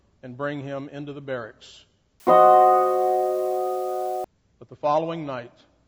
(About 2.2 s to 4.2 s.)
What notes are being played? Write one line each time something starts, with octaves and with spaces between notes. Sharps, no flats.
F#4 C5 D#5 F#5